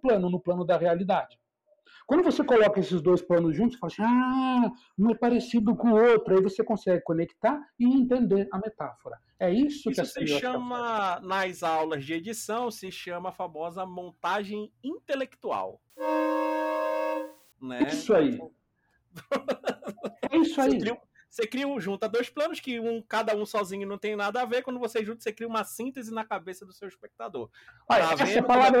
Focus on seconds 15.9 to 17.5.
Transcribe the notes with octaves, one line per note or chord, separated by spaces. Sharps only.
D#4 C5 C#5